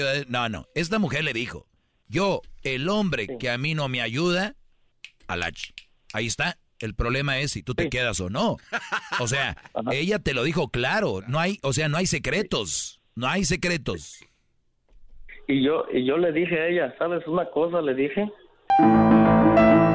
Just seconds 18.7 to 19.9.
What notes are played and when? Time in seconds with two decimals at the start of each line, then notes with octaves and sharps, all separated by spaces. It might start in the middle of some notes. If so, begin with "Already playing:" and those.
Already playing: G5
18.79 A2 E3
18.94 A1
19.10 A2 E3
19.25 A1
19.41 A2 E3
19.57 A1 E5
19.71 A2 E3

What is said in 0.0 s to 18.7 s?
eh"? No, no, esta mujer le dijo, yo, el hombre que a mí no me ayuda, a la... ch- Ahí está, el problema es si tú te quedas o no. O sea, ella te lo dijo claro, no hay, o sea, no hay secretos, no hay secretos. Y yo, y yo le dije a ella, ¿sabes una cosa? Le dije,